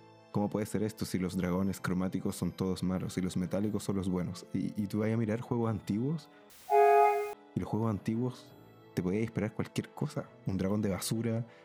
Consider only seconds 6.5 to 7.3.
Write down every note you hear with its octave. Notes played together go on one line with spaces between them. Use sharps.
G#4 F5 F#5 G#5